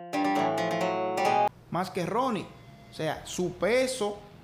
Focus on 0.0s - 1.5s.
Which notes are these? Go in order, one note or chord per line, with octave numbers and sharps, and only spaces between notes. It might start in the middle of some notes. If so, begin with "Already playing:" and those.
Already playing: F3
G2 G3
G3
A2 E3 F#3
F3
F3
F#3
G3
B2 G#3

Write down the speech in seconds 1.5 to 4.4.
más que Ronnie. O sea, su peso,